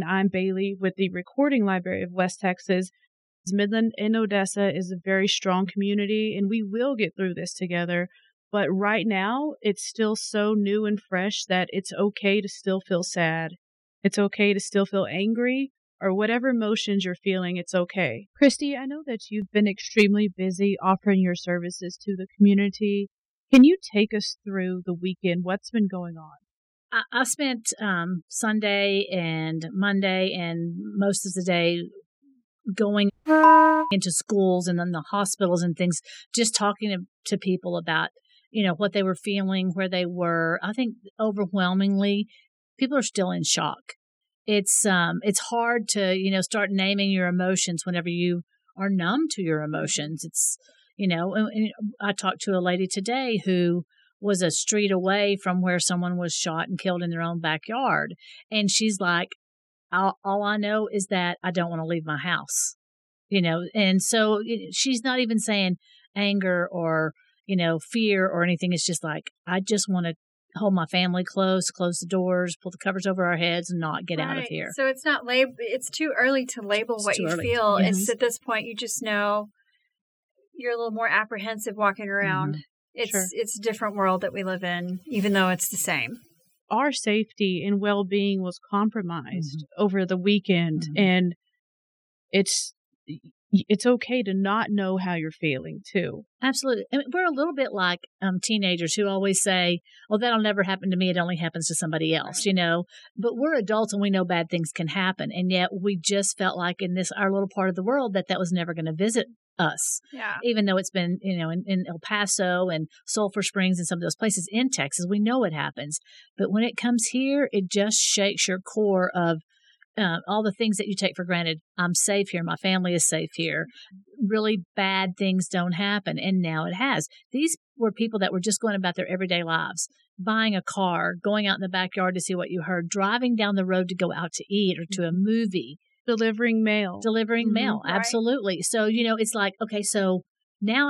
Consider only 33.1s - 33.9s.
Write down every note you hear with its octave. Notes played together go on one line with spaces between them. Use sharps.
D#4
B5